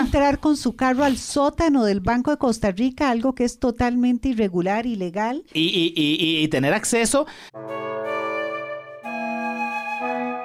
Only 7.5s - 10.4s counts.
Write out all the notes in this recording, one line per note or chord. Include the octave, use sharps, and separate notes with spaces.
A2 C3
C#5
D5
E3 A#3 G#5
E3 B3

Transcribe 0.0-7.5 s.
entrar con su carro al sótano del Banco de Costa Rica, algo que es totalmente irregular, ilegal. Y, y, y, y tener acceso